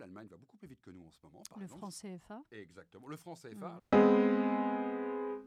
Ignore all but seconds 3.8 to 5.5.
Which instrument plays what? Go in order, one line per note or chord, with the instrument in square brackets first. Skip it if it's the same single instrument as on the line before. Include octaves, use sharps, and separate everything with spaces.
[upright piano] G#3 B3 C4 G#4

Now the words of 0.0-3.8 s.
L'Allemagne va beaucoup plus vite que nous en ce moment. le franc CFA. Exactement. Le franc CFA.